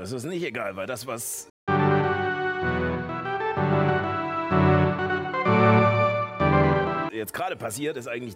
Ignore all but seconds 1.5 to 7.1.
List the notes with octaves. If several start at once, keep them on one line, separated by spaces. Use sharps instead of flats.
G2 D3 F#3 G4
A4
G4
F#4
E2 B2 F#3
E4
G4
A4
G2 D3 F#3
E4
F#4
E4
F#2 D3 F#3
F#4
F#4
C5
A2 F#3 D5
E2 D3 G3 D5
C5
B4
G4
E4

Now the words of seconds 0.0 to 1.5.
es ist nicht egal, weil das, was